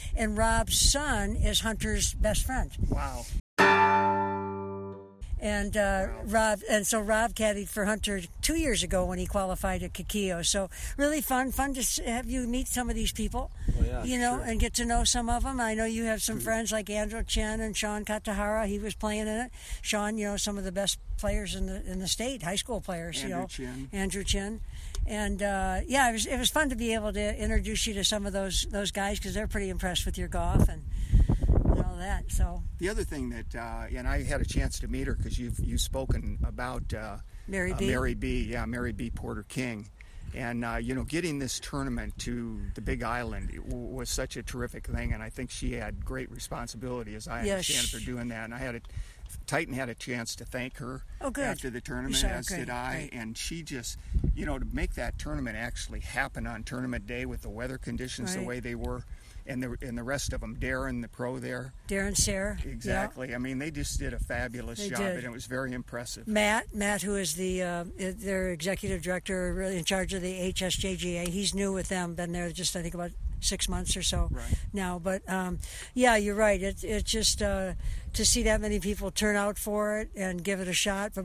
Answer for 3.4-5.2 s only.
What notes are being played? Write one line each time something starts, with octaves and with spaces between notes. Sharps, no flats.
G2 G3 A5